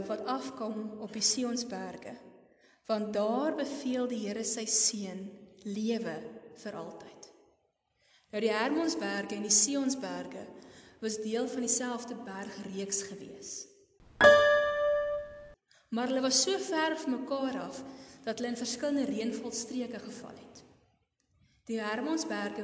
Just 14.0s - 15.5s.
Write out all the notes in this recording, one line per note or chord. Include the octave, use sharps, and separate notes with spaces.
D5 G#6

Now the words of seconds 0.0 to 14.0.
wat afkom op die Sionsberge, want daar beveel die Here sy seun lewe vir altyd. Nou die Hermonsberge en die Sionsberge was deel van dieselfde bergreeks gewees.